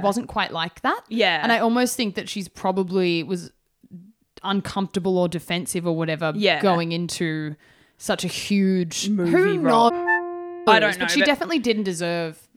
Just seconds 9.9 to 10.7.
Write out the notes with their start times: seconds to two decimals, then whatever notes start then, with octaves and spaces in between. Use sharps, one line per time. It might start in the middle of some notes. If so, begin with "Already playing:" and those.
Already playing: F4
10.08 A5